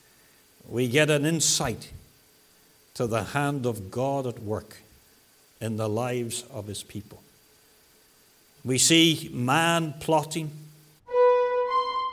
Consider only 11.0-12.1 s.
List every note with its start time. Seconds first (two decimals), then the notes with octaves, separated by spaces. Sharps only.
11.10 B4
11.68 C6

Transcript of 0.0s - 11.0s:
we get an insight to the hand of God at work in the lives of His people. We see man plotting